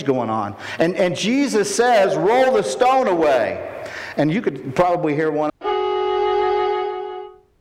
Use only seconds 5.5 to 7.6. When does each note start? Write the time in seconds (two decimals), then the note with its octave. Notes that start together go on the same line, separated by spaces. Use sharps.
5.63 F#4 G#4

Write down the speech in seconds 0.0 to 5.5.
going on. And, and Jesus says, roll the stone away. And you could probably hear one